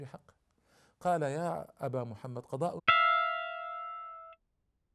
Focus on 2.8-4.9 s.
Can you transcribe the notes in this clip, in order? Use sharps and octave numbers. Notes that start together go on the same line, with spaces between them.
E5 F5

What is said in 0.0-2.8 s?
حق. قال يا أبا محمد قضاء